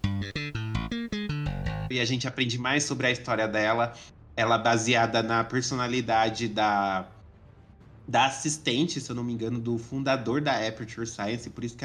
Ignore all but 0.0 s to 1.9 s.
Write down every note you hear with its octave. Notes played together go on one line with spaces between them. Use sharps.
G2
G2
D3
A2
A1
A#3
G#3
D3
F#1
G#1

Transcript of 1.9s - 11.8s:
E a gente aprende mais sobre a história dela. Ela baseada na personalidade da da assistente, se eu não me engano, do fundador da Aperture Science, por isso que